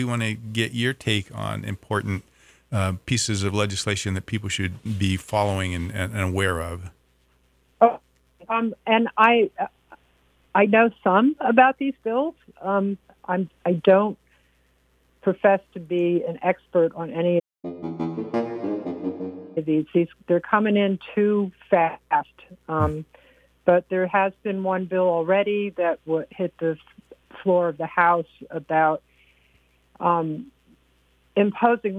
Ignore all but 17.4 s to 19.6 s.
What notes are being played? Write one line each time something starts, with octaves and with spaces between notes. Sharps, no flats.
F2
E2
E2
A2
A#2
G2
G#2
F2
F#2
F#2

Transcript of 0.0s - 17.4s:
want to get your take on important uh, pieces of legislation that people should be following and, and, and aware of. Oh, um, and I I know some about these bills. Um, I'm I don't profess to be an expert on any